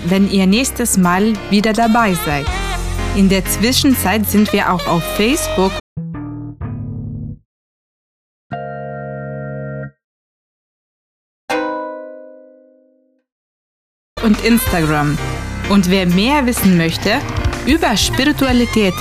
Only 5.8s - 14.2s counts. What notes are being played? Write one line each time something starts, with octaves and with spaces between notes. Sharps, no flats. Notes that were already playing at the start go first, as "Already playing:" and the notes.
E3
D#1 D#2 D4
D1 G1 A2 B3
C#2 A#4 C5 D#5 F5
C4 D#4 B4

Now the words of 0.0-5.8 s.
wenn ihr nächstes Mal wieder dabei seid. In der Zwischenzeit sind wir auch auf Facebook